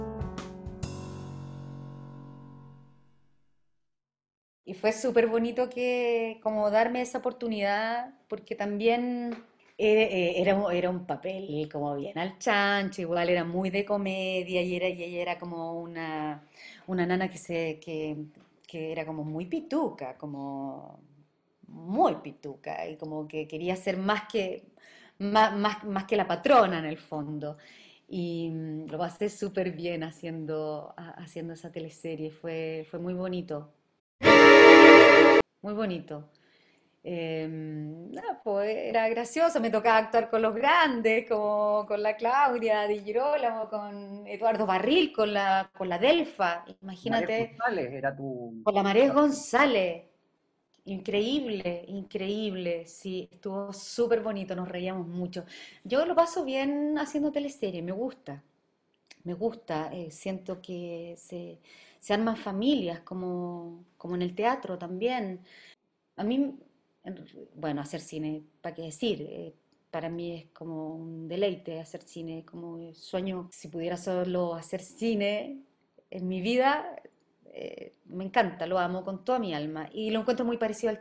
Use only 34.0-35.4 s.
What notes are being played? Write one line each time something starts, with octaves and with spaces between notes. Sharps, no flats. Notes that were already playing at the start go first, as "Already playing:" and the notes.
D4 E4 G#4 A#4 C#5 D5